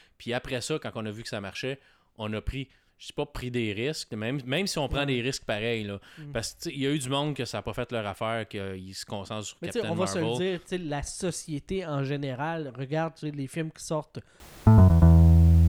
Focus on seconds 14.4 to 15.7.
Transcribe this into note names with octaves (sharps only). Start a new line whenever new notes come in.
A2
F#2
E2
E2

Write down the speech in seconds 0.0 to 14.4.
puis après ça, quand on a vu que ça marchait, on a pris, je sais pas pris des risques, même, même si on prend des risques pareils là, Mm. parce que tu sais, il y a eu du monde que ça a pas fait leur affaire, qu'ils se concentrent sur mais tu sais, Captain on va se Marvel. le dire, la société en général, regarde les films qui sortent